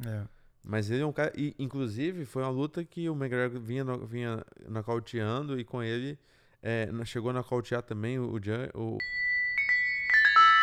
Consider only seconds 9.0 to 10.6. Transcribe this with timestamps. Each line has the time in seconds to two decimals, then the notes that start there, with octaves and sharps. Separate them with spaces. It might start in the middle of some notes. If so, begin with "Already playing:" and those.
Already playing: B6
9.58 C#7
9.69 B6
10.10 B6
10.14 A6
10.25 G#6
10.36 E6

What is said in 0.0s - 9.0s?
É. Mas ele é um cara. E, inclusive, foi uma luta que o McGregor vinha, vinha nocauteando e com ele é, chegou a nocautear também o, o,